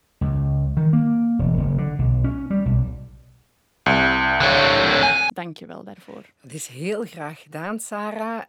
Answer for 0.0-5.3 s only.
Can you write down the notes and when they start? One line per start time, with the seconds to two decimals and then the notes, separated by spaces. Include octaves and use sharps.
0.21 C#2
0.77 D#3
0.93 A#3
1.39 E1
1.57 F#1
1.78 D3
1.99 B1
2.24 C#4
2.50 G3
2.66 B1
3.86 C2
4.40 D3 C#5
5.03 G#5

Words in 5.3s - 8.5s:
Dank je wel daarvoor. Dat is heel graag gedaan, Sarah.